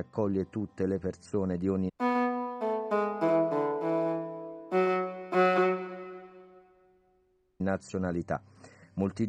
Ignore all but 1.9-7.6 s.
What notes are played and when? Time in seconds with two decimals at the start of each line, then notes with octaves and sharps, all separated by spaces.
2.01 B3
2.61 A3
2.91 G#3
3.22 E3
3.52 D3
3.82 E3
4.73 F#3
5.33 F#3